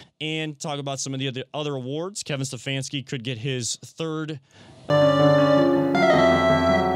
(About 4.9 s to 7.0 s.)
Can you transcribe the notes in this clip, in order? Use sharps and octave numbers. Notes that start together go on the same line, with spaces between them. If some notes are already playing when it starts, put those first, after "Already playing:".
Already playing: G2 D3 D5
C#4
D3
C#4
F3
F3
F#3 F5
E5
D#5
F2 E5
F2
F2
F#3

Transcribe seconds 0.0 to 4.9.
and talk about some of the other, other awards. Kevin Stefanski could get his third